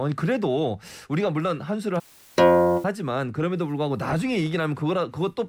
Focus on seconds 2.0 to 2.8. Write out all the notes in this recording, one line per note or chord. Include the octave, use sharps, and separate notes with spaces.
F2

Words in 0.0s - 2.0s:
아니 그래도 우리가 물론 환수를